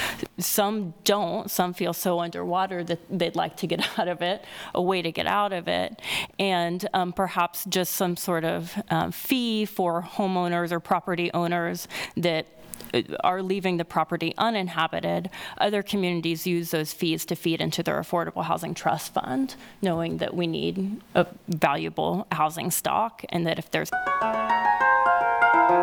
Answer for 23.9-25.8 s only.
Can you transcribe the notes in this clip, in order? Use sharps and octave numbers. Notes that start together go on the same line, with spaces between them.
F#5
C#5
A3
C#5
A#5
G#5
C5
F5
A#4
F5
E4
F3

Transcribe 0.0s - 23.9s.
Some don't. Some feel so underwater that they'd like to get out of it, a way to get out of it, and um, perhaps just some sort of um, fee for homeowners or property owners that are leaving the property uninhabited, other communities use those fees to feed into their affordable housing trust fund, knowing that we need a valuable housing stock and that if there's